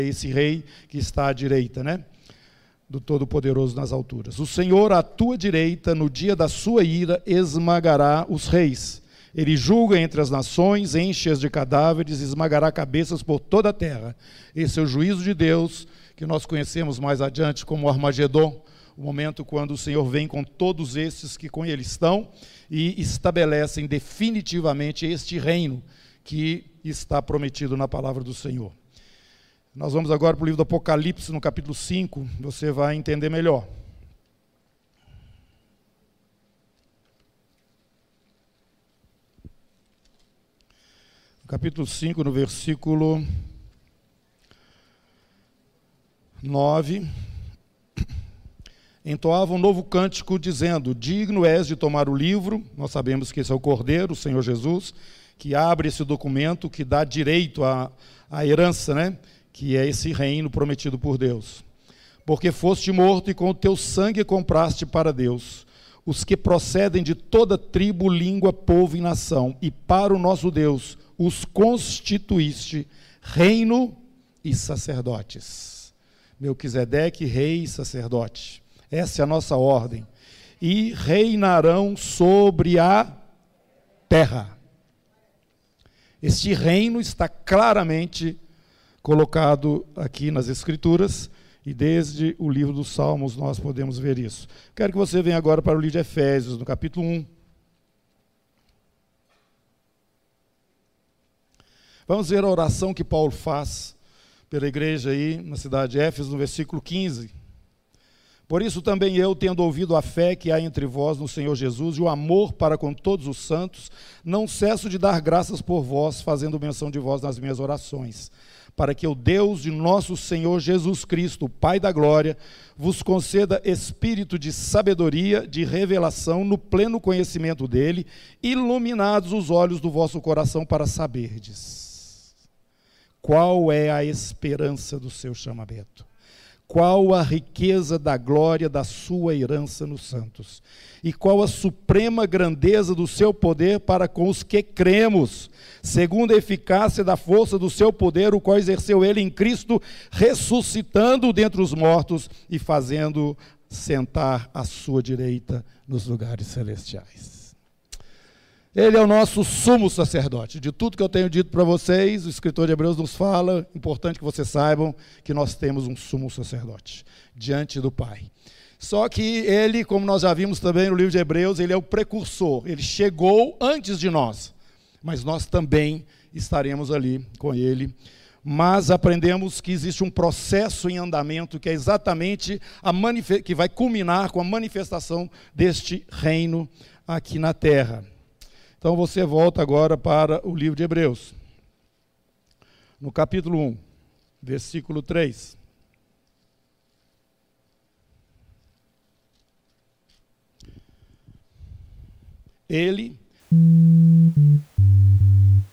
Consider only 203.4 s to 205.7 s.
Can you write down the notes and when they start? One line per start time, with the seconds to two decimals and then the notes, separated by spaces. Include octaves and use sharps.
203.52 E3
204.37 D3
204.78 G2
205.20 G2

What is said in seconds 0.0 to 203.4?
é esse rei que está à direita, né? Do Todo-Poderoso nas alturas. O Senhor, à tua direita, no dia da sua ira, esmagará os reis ele julga entre as nações, enche-as de cadáveres, esmagará cabeças por toda a terra. Esse é o juízo de Deus, que nós conhecemos mais adiante como Armagedon, o momento quando o Senhor vem com todos esses que com ele estão e estabelecem definitivamente este reino que está prometido na palavra do Senhor. Nós vamos agora para o livro do Apocalipse, no capítulo 5, você vai entender melhor. Capítulo 5, no versículo 9, entoava um novo cântico dizendo: Digno és de tomar o livro, nós sabemos que esse é o Cordeiro, o Senhor Jesus, que abre esse documento que dá direito à, à herança, né? que é esse reino prometido por Deus. Porque foste morto e com o teu sangue compraste para Deus os que procedem de toda tribo, língua, povo e nação, e para o nosso Deus os constituíste reino e sacerdotes. Melquisedeque, rei e sacerdote. Essa é a nossa ordem. E reinarão sobre a terra. Este reino está claramente colocado aqui nas Escrituras, e desde o livro dos Salmos nós podemos ver isso. Quero que você venha agora para o livro de Efésios, no capítulo 1. Vamos ver a oração que Paulo faz pela igreja aí na cidade de Éfeso, no versículo 15. Por isso também eu, tendo ouvido a fé que há entre vós no Senhor Jesus e o amor para com todos os santos, não cesso de dar graças por vós, fazendo menção de vós nas minhas orações para que o Deus de nosso Senhor Jesus Cristo, Pai da glória, vos conceda espírito de sabedoria, de revelação no pleno conhecimento dele, iluminados os olhos do vosso coração para saberdes qual é a esperança do seu chamamento? Qual a riqueza da glória da sua herança nos santos, e qual a suprema grandeza do seu poder para com os que cremos, segundo a eficácia da força do seu poder, o qual exerceu ele em Cristo, ressuscitando dentre os mortos e fazendo sentar à sua direita nos lugares celestiais. Ele é o nosso sumo sacerdote. De tudo que eu tenho dito para vocês, o escritor de Hebreus nos fala, importante que vocês saibam que nós temos um sumo sacerdote diante do Pai. Só que ele, como nós já vimos também no livro de Hebreus, ele é o precursor, ele chegou antes de nós, mas nós também estaremos ali com ele. Mas aprendemos que existe um processo em andamento que é exatamente a que vai culminar com a manifestação deste reino aqui na terra. Então você volta agora para o livro de Hebreus, no capítulo 1, versículo 3. Ele